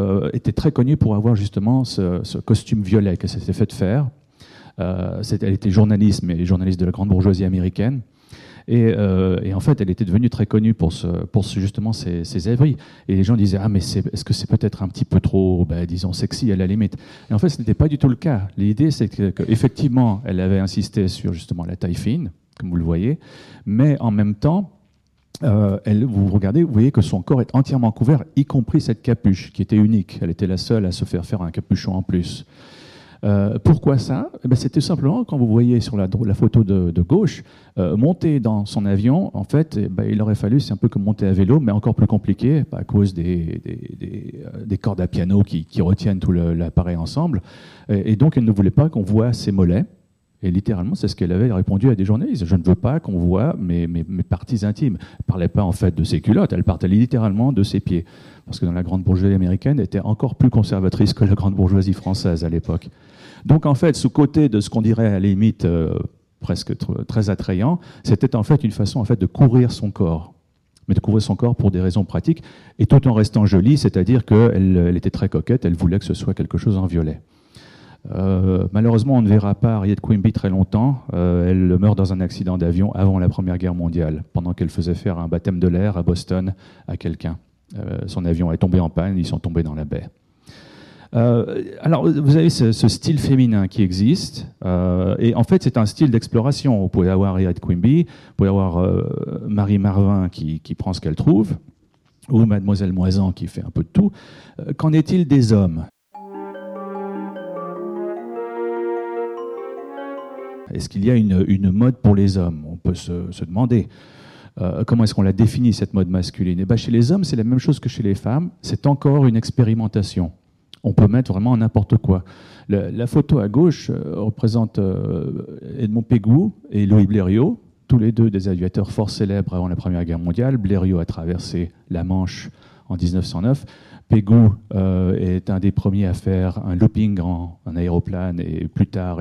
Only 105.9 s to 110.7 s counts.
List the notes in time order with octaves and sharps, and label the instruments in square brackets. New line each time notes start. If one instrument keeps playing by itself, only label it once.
[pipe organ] G3 [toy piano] G#5
[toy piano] D#4
[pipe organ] G3 [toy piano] C#5
[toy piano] G#4
G#5
D#4
[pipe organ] F3 [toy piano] C#5
[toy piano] G#4
[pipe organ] G#3 [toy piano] F4
[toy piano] F4
[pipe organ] A#3 [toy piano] F5
[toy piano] A#4
F4
F4
F5
A#4
[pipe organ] C4 [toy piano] C6
[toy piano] G4
[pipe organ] C#4 [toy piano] F5
[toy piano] C#5
[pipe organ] C4 [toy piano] C6
[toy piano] G4